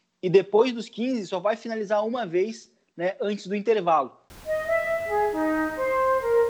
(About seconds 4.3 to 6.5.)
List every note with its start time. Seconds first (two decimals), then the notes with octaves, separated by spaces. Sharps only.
4.47 D#5
4.67 E5
5.07 G#4
5.32 D#4
5.76 C5
6.21 A#4